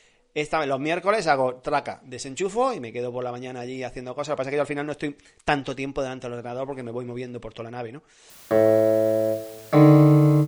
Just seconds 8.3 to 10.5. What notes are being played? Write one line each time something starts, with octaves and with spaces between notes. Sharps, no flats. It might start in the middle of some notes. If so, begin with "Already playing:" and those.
A2
D3 D#3